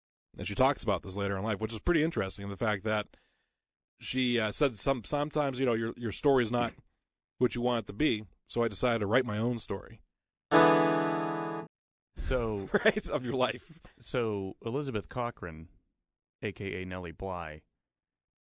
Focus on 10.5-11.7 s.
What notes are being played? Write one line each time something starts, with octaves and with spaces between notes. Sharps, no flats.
D3 E3 G#3 B3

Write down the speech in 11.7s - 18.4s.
So right of your life. So Elizabeth Cochran, aka Nellie Bly,